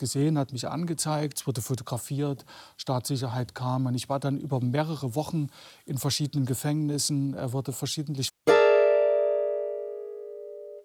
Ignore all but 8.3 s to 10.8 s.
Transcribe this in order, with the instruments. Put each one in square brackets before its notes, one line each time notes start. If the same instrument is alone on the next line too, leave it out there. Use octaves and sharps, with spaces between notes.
[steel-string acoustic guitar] G#4 A#4 D5 E5 A5